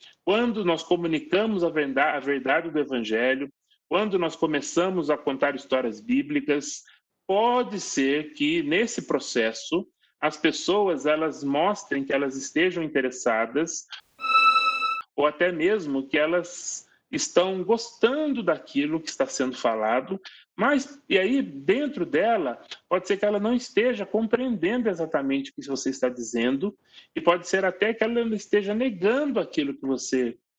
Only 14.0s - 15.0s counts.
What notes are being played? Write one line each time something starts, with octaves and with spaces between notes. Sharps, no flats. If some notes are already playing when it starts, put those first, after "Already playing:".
E6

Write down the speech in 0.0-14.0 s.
quando nós comunicamos a verdade, do Evangelho, quando nós começamos a contar histórias bíblicas, pode ser que nesse processo as pessoas elas mostrem que elas estejam interessadas